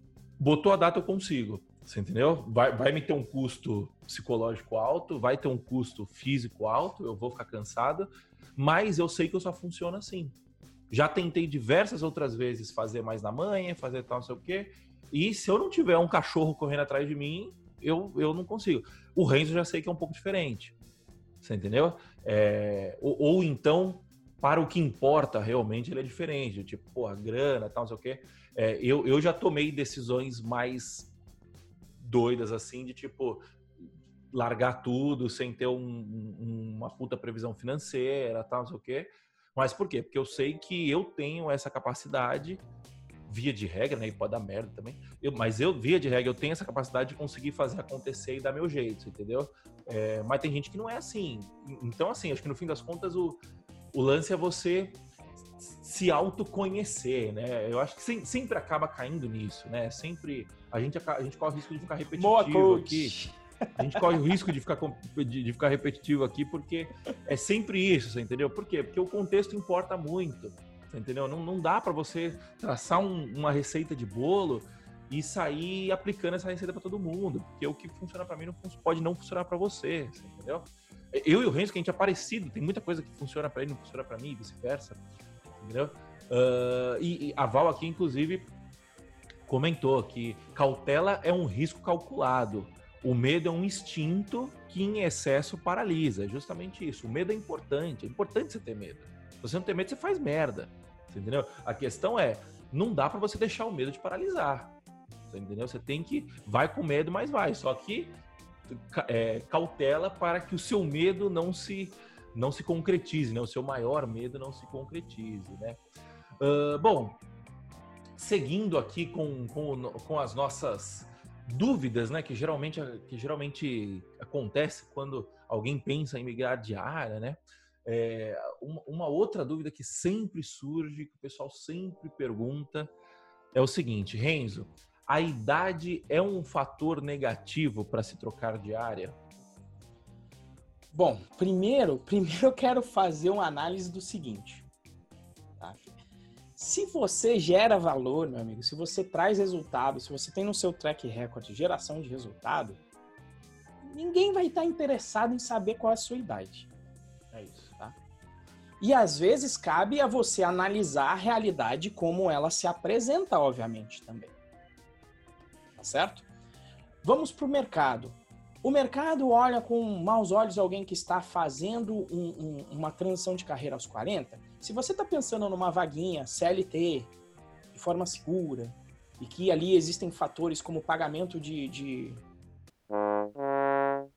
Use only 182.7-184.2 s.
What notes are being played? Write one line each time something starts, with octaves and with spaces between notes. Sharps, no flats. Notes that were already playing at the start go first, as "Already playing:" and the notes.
G#2
C#3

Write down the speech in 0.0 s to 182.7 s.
Botou a data, eu consigo. Você entendeu? Vai, vai me ter um custo psicológico alto, vai ter um custo físico alto, eu vou ficar cansado, mas eu sei que eu só funciona assim. Já tentei diversas outras vezes fazer mais na manhã, fazer tal, não sei o quê, e se eu não tiver um cachorro correndo atrás de mim, eu, eu não consigo. O Renzo já sei que é um pouco diferente. Você entendeu? É, ou, ou, então, para o que importa realmente, ele é diferente. Tipo, porra, grana, tal, não sei o quê. É, eu, eu já tomei decisões mais doidas assim, de tipo largar tudo sem ter um, um, uma puta previsão financeira, tal, não sei o quê. Mas por quê? Porque eu sei que eu tenho essa capacidade via de regra, né? E pode dar merda também. Eu, mas eu, via de regra, eu tenho essa capacidade de conseguir fazer acontecer e dar meu jeito, entendeu? É, mas tem gente que não é assim. Então, assim, acho que no fim das contas o, o lance é você se autoconhecer, né? Eu acho que sempre acaba caindo nisso, né? Sempre a gente, a gente corre o risco de ficar repetitivo Boa, aqui. A gente corre o risco de ficar, de, de, ficar repetitivo aqui porque é sempre isso, você entendeu? Por quê? Porque o contexto importa muito. Você entendeu? Não, não dá para você traçar um, uma receita de bolo e sair aplicando essa receita para todo mundo, porque o que funciona para mim não pode não funcionar para você, você, entendeu? Eu e o Renzo, que a gente é parecido, tem muita coisa que funciona para ele não funciona para mim e vice-versa, entendeu? Uh, e, e, a Val aqui, inclusive, comentou que cautela é um risco calculado. O medo é um instinto que em excesso paralisa. É justamente isso. O medo é importante. É importante você ter medo. Se você não tem medo, você faz merda. Você entendeu? A questão é, não dá para você deixar o medo te paralisar. Você entendeu? Você tem que vai com medo, mas vai. Só que é, cautela para que o seu medo não se não se concretize, né? O seu maior medo não se concretize, né? Uh, bom, seguindo aqui com, com, com as nossas dúvidas, né? Que geralmente que geralmente acontece quando alguém pensa em migrar de área, né? É, uma, uma, outra dúvida que sempre surge, que o pessoal sempre pergunta, é o seguinte, Renzo, a idade é um fator negativo para se trocar de área? Bom, primeiro, primeiro eu quero fazer uma análise do seguinte. Tá? Se você gera valor, meu amigo, se você traz resultado, se você tem no seu track record geração de resultado, ninguém vai estar interessado em saber qual é a sua idade. É isso, tá? E às vezes cabe a você analisar a realidade como ela se apresenta, obviamente, também. Tá certo? Vamos para o mercado. O mercado olha com maus olhos alguém que está fazendo um, um, uma transição de carreira aos 40. Se você está pensando numa vaguinha CLT, de forma segura, e que ali existem fatores como pagamento de, de,